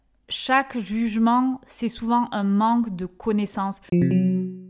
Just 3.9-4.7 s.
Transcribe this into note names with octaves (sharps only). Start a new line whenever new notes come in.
F3
C3
F#3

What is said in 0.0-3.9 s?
chaque jugement, c'est souvent un manque de connaissance.